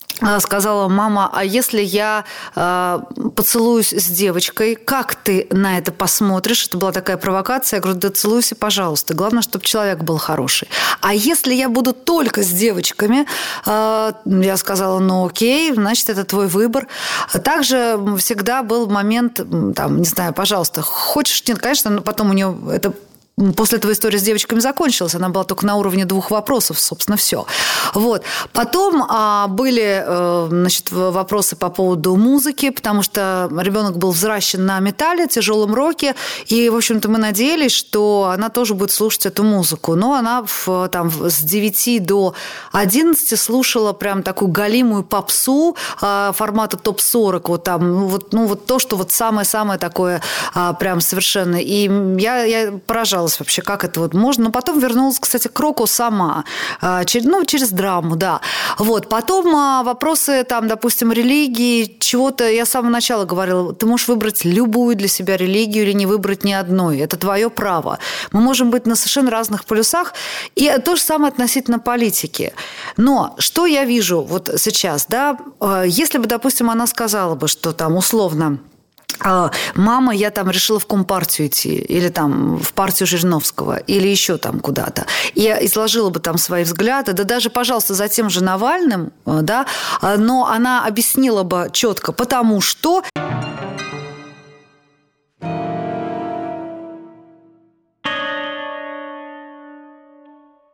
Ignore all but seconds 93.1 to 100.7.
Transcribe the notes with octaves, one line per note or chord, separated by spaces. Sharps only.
D#3 D4 F4 F#4
B2 D#3 A3
F6
C#3 G3
D#6 G6 B6 C7
D3
F#2 A#2 D3 E3 G3 A#3 E4 D#5
D4 C#5 D#5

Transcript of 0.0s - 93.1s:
сказала, мама, а если я э, поцелуюсь с девочкой, как ты на это посмотришь? Это была такая провокация. Я говорю, да целуйся, пожалуйста. Главное, чтобы человек был хороший. А если я буду только с девочками, э, я сказала, ну окей, значит, это твой выбор. Также всегда был момент, там, не знаю, пожалуйста, хочешь, нет, конечно, потом у нее это после этого история с девочками закончилась. Она была только на уровне двух вопросов, собственно, все. Вот. Потом а, были э, значит, вопросы по поводу музыки, потому что ребенок был взращен на металле, тяжелом роке, и, в общем-то, мы надеялись, что она тоже будет слушать эту музыку. Но она в, там, с 9 до 11 слушала прям такую галимую попсу а, формата топ-40, вот там, ну вот, ну, вот то, что вот самое-самое такое а, прям совершенно. И я, я поражалась удивлялась вообще, как это вот можно. Но потом вернулась, кстати, к року сама, а, ну, через драму, да. Вот. Потом а, вопросы, там, допустим, религии, чего-то, я с самого начала говорила, ты можешь выбрать любую для себя религию или не выбрать ни одной. Это твое право. Мы можем быть на совершенно разных полюсах. И то же самое относительно политики. Но что я вижу вот сейчас, да, а, если бы, допустим, она сказала бы, что там условно а, мама, я там решила в Компартию идти, или там в партию Жириновского, или еще там куда-то. Я изложила бы там свои взгляды, да даже, пожалуйста, за тем же Навальным, э, да, а, но она объяснила бы четко, потому что